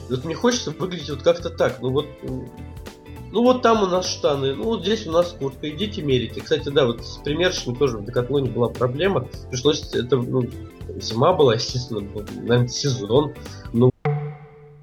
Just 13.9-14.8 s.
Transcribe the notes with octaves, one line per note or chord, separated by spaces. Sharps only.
D3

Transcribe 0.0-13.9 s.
И вот мне хочется выглядеть вот как-то так. Ну вот ну вот там у нас штаны, ну вот здесь у нас куртка, идите мерите. Кстати, да, вот с примершами тоже в Декатлоне была проблема. Пришлось, это ну, зима была, естественно, был, наверное, сезон. Ну